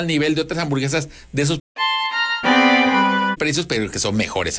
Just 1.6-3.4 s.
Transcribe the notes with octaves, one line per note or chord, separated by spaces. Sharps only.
A5 C6
A#5 F6
B3 C4 G#4 D5 G5 B5
G3 B4